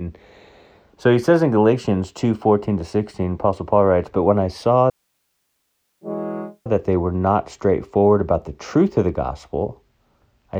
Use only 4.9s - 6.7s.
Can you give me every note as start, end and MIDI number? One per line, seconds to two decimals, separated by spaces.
6.04 6.45 52
6.04 6.45 54
6.04 6.45 56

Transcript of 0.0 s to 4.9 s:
And so he says in Galatians 2 14 to 16, Apostle Paul writes, But when I saw